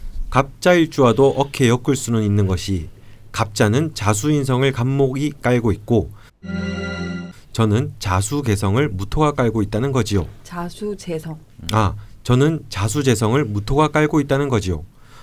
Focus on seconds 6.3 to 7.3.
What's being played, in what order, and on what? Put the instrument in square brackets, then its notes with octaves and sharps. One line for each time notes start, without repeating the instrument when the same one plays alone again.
[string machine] F2 F3 G3 F6 B6